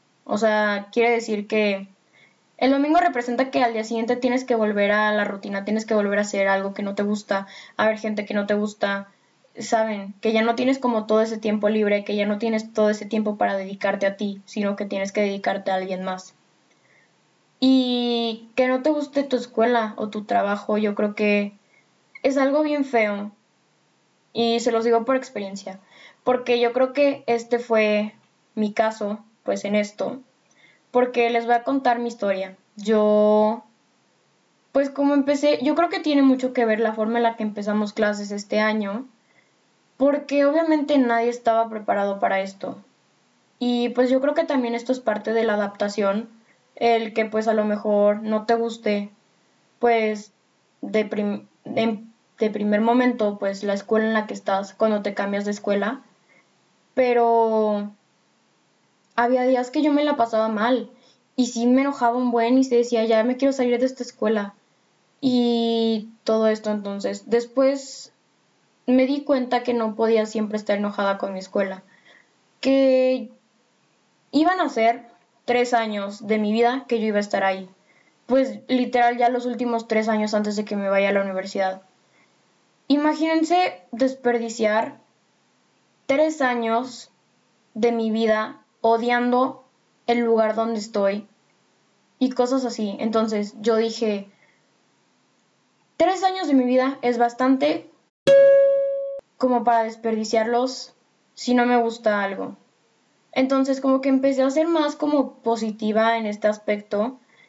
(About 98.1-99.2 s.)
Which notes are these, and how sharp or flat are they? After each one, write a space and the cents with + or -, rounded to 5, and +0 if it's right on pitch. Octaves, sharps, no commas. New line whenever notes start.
C#5 -5